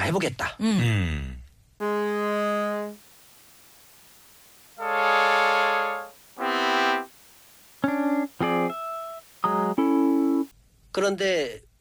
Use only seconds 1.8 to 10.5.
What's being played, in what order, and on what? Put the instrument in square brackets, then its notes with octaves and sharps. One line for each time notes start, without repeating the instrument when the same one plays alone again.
[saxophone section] G#3
[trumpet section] G#3 G#4 A4 C#5 D5 F5
B3 C4 E4 G4
[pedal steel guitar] C#4 D4
F3 C4 G#4 D5
E5
F#3 G#3 A#5 D#6
C#4 E4 A4